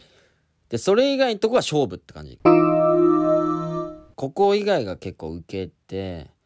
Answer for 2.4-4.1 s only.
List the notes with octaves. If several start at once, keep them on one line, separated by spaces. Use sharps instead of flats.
E3 D#4 F4 D#5 D6 E6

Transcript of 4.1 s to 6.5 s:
ここ以外が結構受けて、